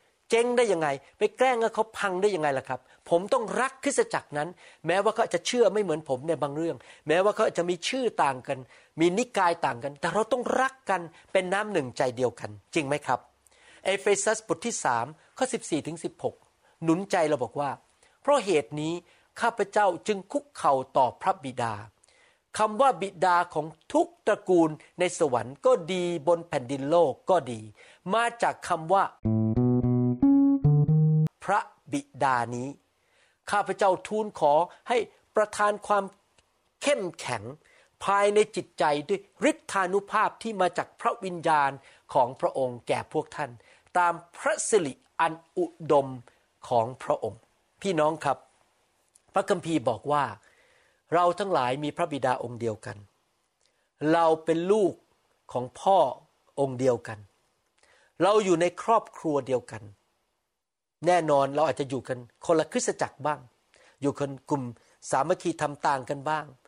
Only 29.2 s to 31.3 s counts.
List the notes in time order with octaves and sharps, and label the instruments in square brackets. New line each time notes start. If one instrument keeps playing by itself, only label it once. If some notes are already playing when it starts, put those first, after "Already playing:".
[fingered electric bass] A2
B2
B2
C#4
D3
D#3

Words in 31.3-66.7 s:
พระบิดานี้ข้าพเจ้าทูลขอให้ประทานความเข้มแข็งภายในจิตใจด้วยฤทธานุภาพที่มาจากพระวิญญาณของพระองค์แก่พวกท่านตามพระสิริอันอุดมของพระองค์พี่น้องครับพระคัมภีร์บอกว่าเราทั้งหลายมีพระบิดาองค์เดียวกันเราเป็นลูกของพ่อองค์เดียวกันเราอยู่ในครอบครัวเดียวกันแน่นอนเราอาจจะอยู่กันคนละคริสตจักรบ้างอยู่คนกลุ่มสามัคคีทำต่างกันบ้าง